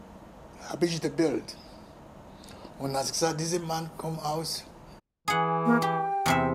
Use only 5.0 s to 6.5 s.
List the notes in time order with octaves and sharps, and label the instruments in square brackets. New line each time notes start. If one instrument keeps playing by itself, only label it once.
[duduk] E3 [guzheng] G#4 F#5
[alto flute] A#3
[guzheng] G4 [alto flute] G5
[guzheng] E2 C3 E5